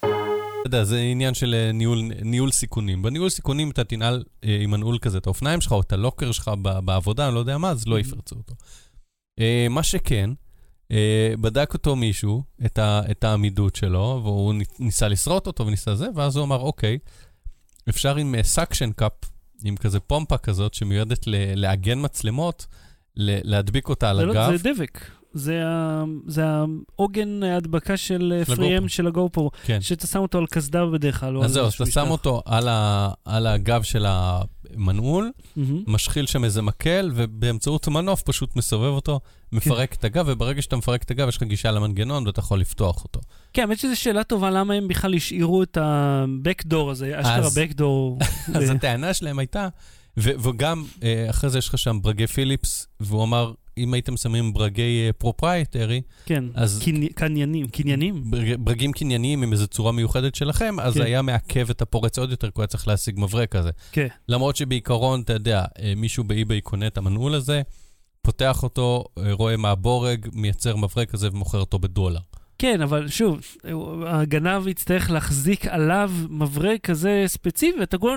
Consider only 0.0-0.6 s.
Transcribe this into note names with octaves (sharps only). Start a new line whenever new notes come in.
G#2 G#4